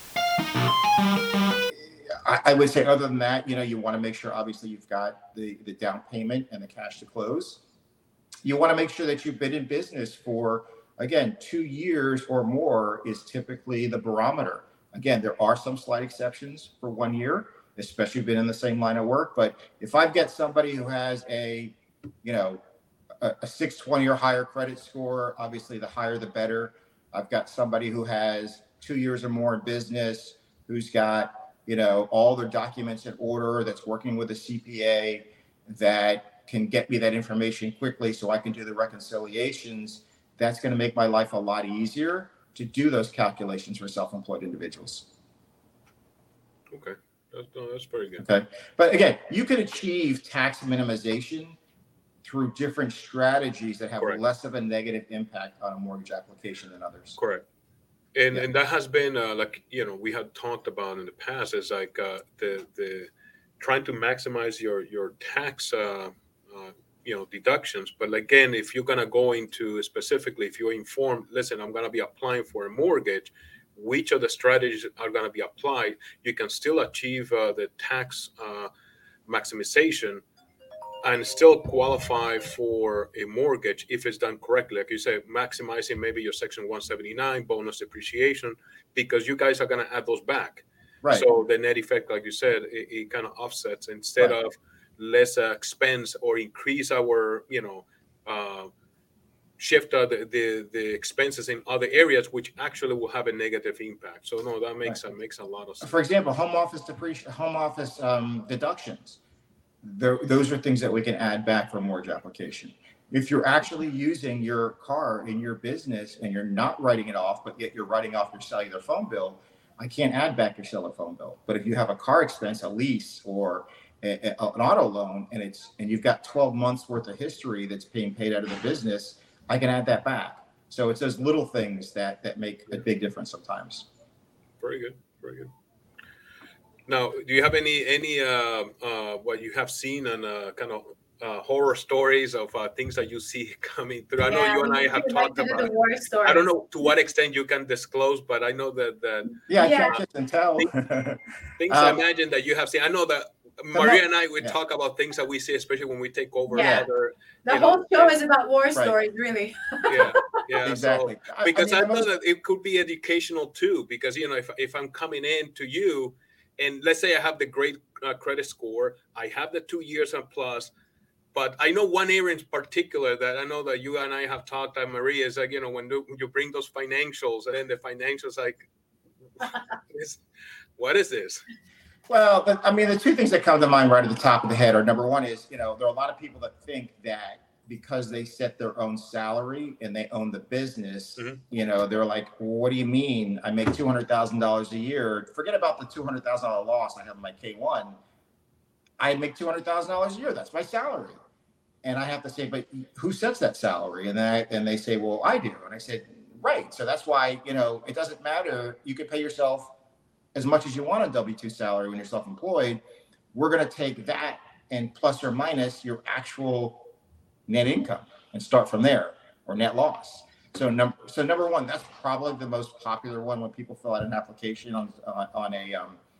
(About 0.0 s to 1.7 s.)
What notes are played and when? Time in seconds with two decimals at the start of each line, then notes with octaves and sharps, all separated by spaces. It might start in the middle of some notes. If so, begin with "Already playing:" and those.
0.17 F5
0.40 D#4
0.54 B1
0.68 C6
0.84 G#5
0.98 G3
1.17 A#4
1.34 G3
1.51 B4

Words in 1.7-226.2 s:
I, I would say other than that, you know, you want to make sure obviously you've got the, the down payment and the cash to close. You want to make sure that you've been in business for, again, two years or more is typically the barometer. Again, there are some slight exceptions for one year, especially been in the same line of work. But if I've got somebody who has a, you know, a, a 620 or higher credit score, obviously the higher the better. I've got somebody who has two years or more in business, who's got, you know, all their documents in order, that's working with a CPA, that can get me that information quickly so I can do the reconciliations. That's going to make my life a lot easier to do those calculations for self-employed individuals. Okay, that's, no, that's very good. Okay, but again, you can achieve tax minimization through different strategies that have Correct. less of a negative impact on a mortgage application than others. Correct. And Yeah. and that has been uh, like you know we had talked about in the past is like uh, the the trying to maximize your your tax uh, uh, you know deductions. But again, if you're gonna go into specifically, if you're informed, listen, I'm gonna be applying for a mortgage. Which of the strategies are going to be applied? You can still achieve uh, the tax uh, maximization and still qualify for a mortgage if it's done correctly. Like you said, maximizing maybe your Section 179 bonus depreciation because you guys are going to add those back. Right. So the net effect, like you said, it, it kind of offsets instead Right. of less uh, expense or increase our, you know, uh, shift uh, the, the the expenses in other areas, which actually will have a negative impact. So no, that makes that makes a lot of sense. For example, home office depreciation, home office um, deductions. Tho- those are things that we can add back for a mortgage application. If you're actually using your car in your business and you're not writing it off, but yet you're writing off your cellular phone bill, I can't add back your cellular phone bill. But if you have a car expense, a lease, or a, a- an auto loan, and it's and you've got 12 months worth of history that's being paid out of the business, I can add that back. So it's those little things that that make a big difference sometimes. Very good, very good. Now, do you have any any uh, uh, what you have seen and uh, kind of uh, horror stories of uh, things that you see coming through? I know you and I have would like talked do about. the war stories. I don't know to what extent you can disclose, but I know that that Yeah, Yeah. I can't and tell. things I Um, imagine that you have seen. I know that Maria and I we yeah. talk about things that we see, especially when we take over Yeah. other. The you know, whole show is about war Right. stories, really. Yeah, yeah. exactly. So, because I, I, mean, the know most- that it could be educational too. Because you know, if if I'm coming in to you, and let's say I have the great uh, credit score, I have the two years and plus, but I know one area in particular that I know that you and I have talked. And Maria is like, you know, when you bring those financials, and then the financials like, what is this? Well, I mean, the two things that come to mind right at the top of the head are number one is, you know, there are a lot of people that think that because they set their own salary and they own the business, Mhm. you know, they're like, well, what do you mean? I make two hundred thousand dollars a year. Forget about the two hundred thousand dollar loss I have in my K one. I make two hundred thousand dollars a year. That's my salary. And I have to say, but who sets that salary? And then I, and they say, well, I do. And I said, right. So that's why you know it doesn't matter. You can pay yourself as much as you want a W two salary when you're self employed. We're going to take that and plus or minus your actual net income and start from there or net loss. So number so number one, that's probably the most popular one when people fill out an application on on, a um,